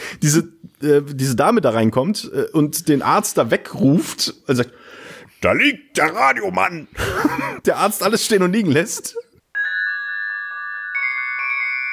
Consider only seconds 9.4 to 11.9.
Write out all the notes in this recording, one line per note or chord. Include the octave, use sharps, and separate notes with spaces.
G#6
F#6 A6
D6
F#6
D6
D6
F#6
C#6 C#7
C7
C#7
F#6
C#6 D7
C#7
C#6 C7